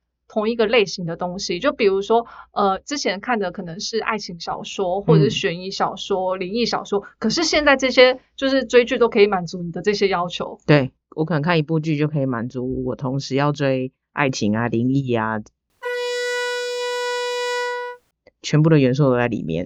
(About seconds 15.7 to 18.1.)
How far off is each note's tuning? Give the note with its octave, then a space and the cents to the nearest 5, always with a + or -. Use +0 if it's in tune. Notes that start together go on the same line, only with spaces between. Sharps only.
B4 -15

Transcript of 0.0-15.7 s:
同一个类型的东西，就比如说呃，之前看的可能是爱情小说或者是悬疑小说、灵异小说，可是现在这些就是追剧都可以满足你的这些要求。对。我可能看一部剧就可以满足我，同时要追爱情啊、灵异啊，